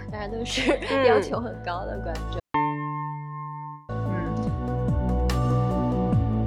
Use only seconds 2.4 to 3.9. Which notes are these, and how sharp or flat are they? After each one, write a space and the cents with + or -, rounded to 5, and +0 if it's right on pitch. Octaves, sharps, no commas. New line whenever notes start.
D3 +0 A5 +45 C6 +25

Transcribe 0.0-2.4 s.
大家都是要求很高的观众。